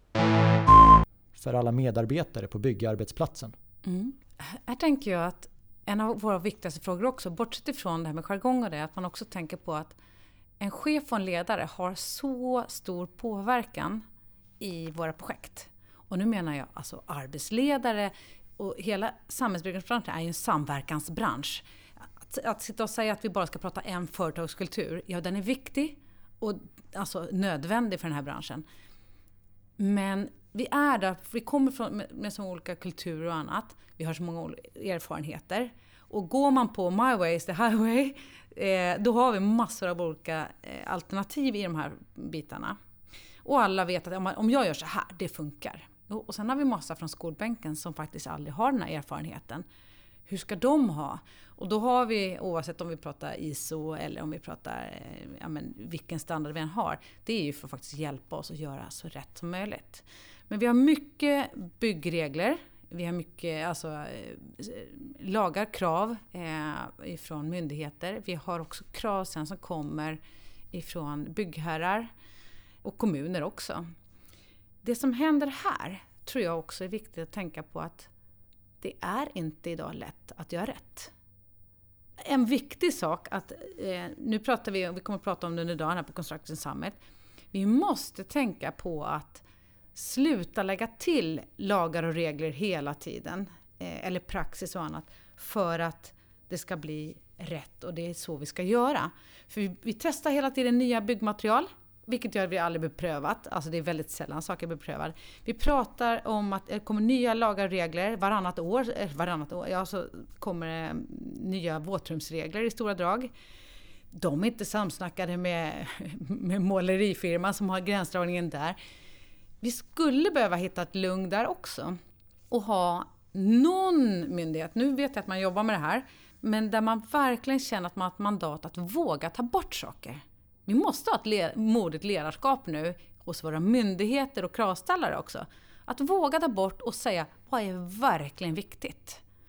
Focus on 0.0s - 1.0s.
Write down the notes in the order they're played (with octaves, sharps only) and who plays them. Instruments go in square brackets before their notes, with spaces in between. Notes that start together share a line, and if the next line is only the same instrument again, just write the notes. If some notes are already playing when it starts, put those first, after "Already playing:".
[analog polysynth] A2 E3
[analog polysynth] A1 [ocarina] C6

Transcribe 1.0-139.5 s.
för alla medarbetare på byggarbetsplatsen? Mm. Här tänker jag att en av våra viktigaste frågor också, bortsett ifrån det här med jargong och det, att man också tänker på att en chef och en ledare har så stor påverkan i våra projekt. Och nu menar jag alltså arbetsledare och hela samhällsbyggnadsbranschen är ju en samverkansbransch att, att sitta och säga att vi bara ska prata en företagskultur, ja den är viktig och alltså nödvändig för den här branschen. Men vi är där, vi kommer från, med, med så olika kulturer och annat. Vi har så många erfarenheter. Och går man på My way is the highway, eh, då har vi massor av olika eh, alternativ i de här bitarna. Och alla vet att om, om jag gör så här, det funkar. Och sen har vi massa från skolbänken som faktiskt aldrig har den här erfarenheten. Hur ska de ha? Och då har vi, oavsett om vi pratar ISO eller om vi pratar eh, ja, men, vilken standard vi än har, det är ju för att faktiskt hjälpa oss att göra så rätt som möjligt. Men vi har mycket byggregler, vi har mycket alltså, eh, lagar, krav eh, ifrån myndigheter. Vi har också krav sen som kommer ifrån byggherrar och kommuner också. Det som händer här tror jag också är viktigt att tänka på att det är inte idag lätt att göra rätt. En viktig sak att, eh, nu pratar vi, vi kommer att prata om det under dagen här på Construction Summit, vi måste tänka på att sluta lägga till lagar och regler hela tiden, eh, eller praxis och annat, för att det ska bli rätt och det är så vi ska göra. För vi, vi testar hela tiden nya byggmaterial. Vilket gör att vi aldrig beprövat, alltså det är väldigt sällan saker beprövar. Vi pratar om att det kommer nya lagar och regler varannat år, eh, varannat år, ja så kommer det mm, nya våtrumsregler i stora drag. De är inte samsnackade med, med målerifirman som har gränsdragningen där. Vi skulle behöva hitta ett lugn där också och ha någon myndighet, nu vet jag att man jobbar med det här, men där man verkligen känner att man har ett mandat att våga ta bort saker. Vi måste ha ett le modigt ledarskap nu hos våra myndigheter och kravställare också. Att våga ta bort och säga vad är verkligen viktigt.